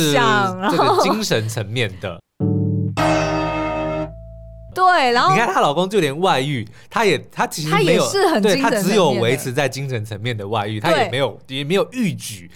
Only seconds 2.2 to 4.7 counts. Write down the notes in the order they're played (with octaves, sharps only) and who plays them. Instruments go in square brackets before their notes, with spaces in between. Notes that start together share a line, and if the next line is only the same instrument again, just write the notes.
[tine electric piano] G#2 D3 F#3
[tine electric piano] A1 E5 [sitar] D#2 D#4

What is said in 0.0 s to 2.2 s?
想，然后精神层面的。